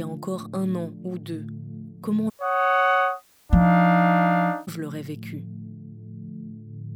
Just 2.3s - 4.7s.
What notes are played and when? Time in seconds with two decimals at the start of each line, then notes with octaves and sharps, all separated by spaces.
2.42 C#5 F#5 D#6
3.53 F3 D4 D#4 F5